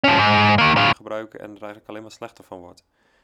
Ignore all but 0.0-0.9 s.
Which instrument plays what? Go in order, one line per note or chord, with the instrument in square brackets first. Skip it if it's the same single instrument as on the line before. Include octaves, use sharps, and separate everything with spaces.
[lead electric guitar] F3 C#4
G#2
D#3 A#3
A2 F4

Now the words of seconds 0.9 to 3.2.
gebruiken en er eigenlijk alleen maar slechter van wordt.